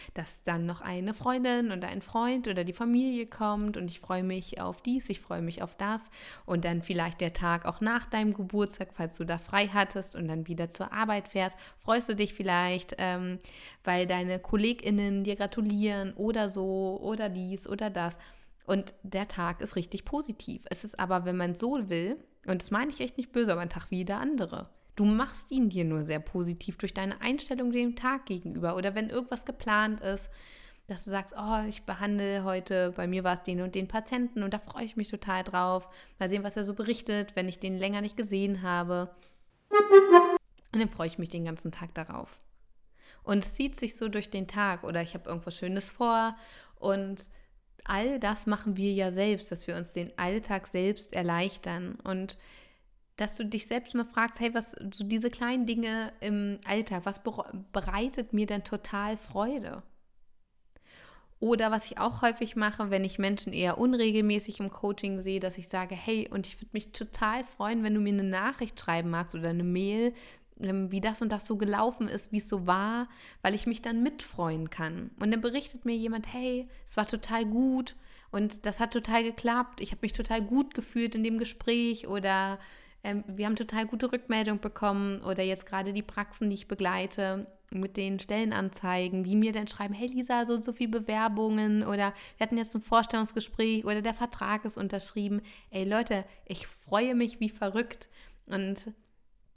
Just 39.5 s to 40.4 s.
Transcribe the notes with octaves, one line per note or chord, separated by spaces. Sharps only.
G#4
G4
F4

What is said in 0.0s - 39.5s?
dass dann noch eine Freundin oder ein Freund oder die Familie kommt und ich freue mich auf dies, ich freue mich auf das und dann vielleicht der Tag auch nach deinem Geburtstag, falls du da frei hattest und dann wieder zur Arbeit fährst, freust du dich vielleicht, ähm, weil deine KollegInnen dir gratulieren oder so oder dies oder das. Und der Tag ist richtig positiv. Es ist aber, wenn man so will, und das meine ich echt nicht böse, aber ein Tag wie jeder andere. Du machst ihn dir nur sehr positiv durch deine Einstellung dem Tag gegenüber. Oder wenn irgendwas geplant ist, dass du sagst, oh, ich behandle heute, bei mir war es den und den Patienten und da freue ich mich total drauf. Mal sehen, was er so berichtet, wenn ich den länger nicht gesehen habe.